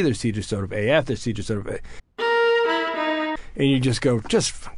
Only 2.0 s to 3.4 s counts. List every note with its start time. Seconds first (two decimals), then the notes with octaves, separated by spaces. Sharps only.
2.19 A#4
2.68 E4
2.96 D#4